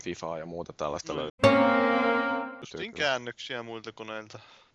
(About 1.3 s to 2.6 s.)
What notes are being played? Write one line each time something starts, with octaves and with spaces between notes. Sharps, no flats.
A#3 C4 C#4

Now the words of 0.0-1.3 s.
FIFA ja muuta tällaista No löytyy.